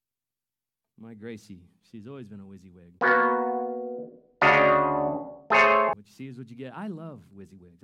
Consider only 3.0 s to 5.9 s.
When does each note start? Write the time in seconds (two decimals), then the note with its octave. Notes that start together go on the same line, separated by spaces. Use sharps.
3.01 A#3 B3 F#4
4.41 D2 C#3 D4 F#4 D#5 F5
5.50 A3 G#4 C5 C#5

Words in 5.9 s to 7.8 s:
What you see is what you get. I love WYSIWYGs.